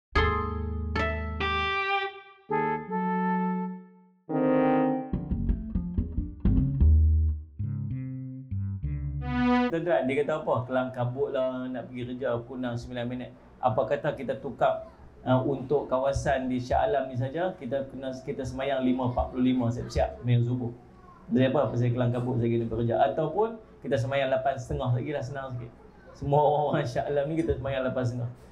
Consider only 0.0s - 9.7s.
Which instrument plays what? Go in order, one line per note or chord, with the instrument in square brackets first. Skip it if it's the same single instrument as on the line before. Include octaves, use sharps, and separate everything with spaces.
[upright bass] D#2 G#2 [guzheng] G#4 A4 C6
[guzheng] A4 E5
[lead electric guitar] G4
[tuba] D#2 [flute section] G#4 A4
[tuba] F#3 [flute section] A4
[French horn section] D3 D#3 C4
[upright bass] D3
F#1
A3
F3
E2
D4
G#1
C#3
D#2
[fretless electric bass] G#2 C#3
C3
G2
C#2 D3
[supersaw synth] B3